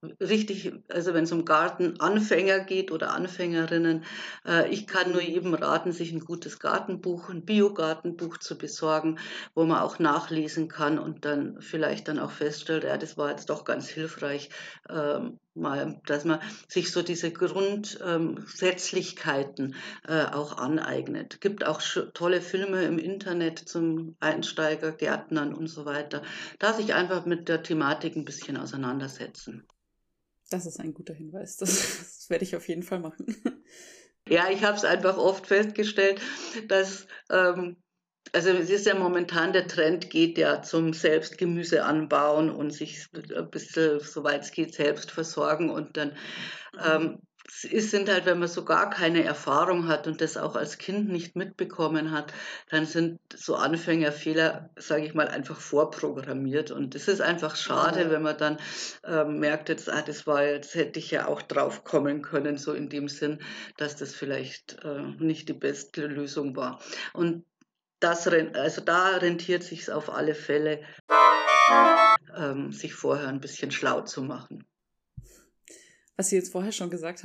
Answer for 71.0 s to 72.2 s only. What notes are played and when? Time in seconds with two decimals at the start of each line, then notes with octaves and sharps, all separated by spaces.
71.11 D#4 A4 B4 C5 D5 E5
71.31 A#5
71.47 D5 D#5 F5 C#6 D6
71.69 A#3 C#4 F4
71.83 E4 E5
71.96 E5 A5 C#6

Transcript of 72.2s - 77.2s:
ähm, sich vorher ein bisschen schlau zu machen. Was Sie jetzt vorher schon gesagt